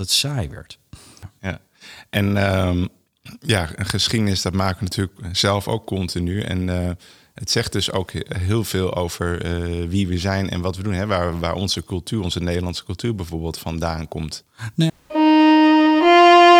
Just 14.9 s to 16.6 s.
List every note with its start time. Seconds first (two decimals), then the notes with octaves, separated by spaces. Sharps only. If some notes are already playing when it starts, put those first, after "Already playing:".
15.13 D#4
16.02 F4